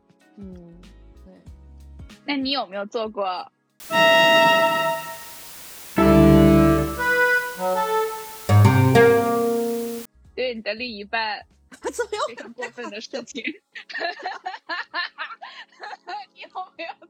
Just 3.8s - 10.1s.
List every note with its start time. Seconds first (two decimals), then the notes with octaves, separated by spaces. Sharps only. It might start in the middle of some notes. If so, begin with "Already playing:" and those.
3.92 E5 A#5
5.98 C#2 D3 G3 E4 A4 D5
6.99 B4
7.57 F#3
7.75 A4
8.49 G#2
8.65 C3
8.95 A#3